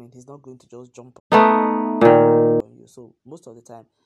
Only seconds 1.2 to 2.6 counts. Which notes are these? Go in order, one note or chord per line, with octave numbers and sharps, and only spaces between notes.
A3 B3 D#4
A#2 D#3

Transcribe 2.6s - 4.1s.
on you. So most of the time